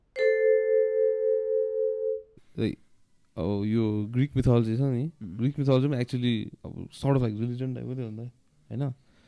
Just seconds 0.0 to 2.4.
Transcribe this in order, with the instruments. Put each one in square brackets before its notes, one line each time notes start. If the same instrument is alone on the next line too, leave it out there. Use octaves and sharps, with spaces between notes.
[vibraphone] A4 C5